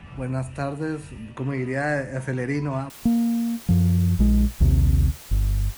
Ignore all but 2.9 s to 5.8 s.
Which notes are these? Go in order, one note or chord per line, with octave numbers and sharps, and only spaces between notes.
A#3
F#2 F3
A#1 G#3
A#1 D#2 C3
G1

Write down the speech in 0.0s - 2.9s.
buenas tardes. Como diría Acelerino, ¿ah?